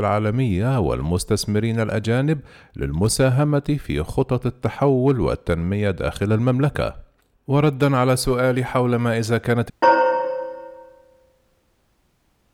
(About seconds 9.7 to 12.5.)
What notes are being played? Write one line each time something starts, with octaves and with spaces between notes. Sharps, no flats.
E4 C5 C#5 A#5 C#6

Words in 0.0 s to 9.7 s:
العالمية والمستثمرين الأجانب للمساهمة في خطط التحول والتنمية داخل المملكة. وردا على سؤالي حول ما إذا كانت